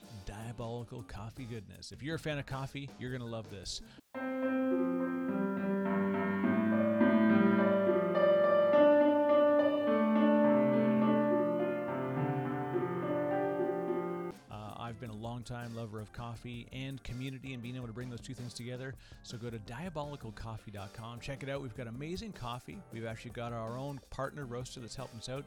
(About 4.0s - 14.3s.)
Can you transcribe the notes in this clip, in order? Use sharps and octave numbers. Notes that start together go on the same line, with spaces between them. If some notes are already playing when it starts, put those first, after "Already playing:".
C4
C4
F3
C4
G3
G3
G2
G2
A2
D5
A2
G3
D5
F3
D5
D5
D4
D4
D4
D5
A3
D4
C3
A3
D4
F3
F4
C3
D3
D3
F3
D4
G4
F3
F3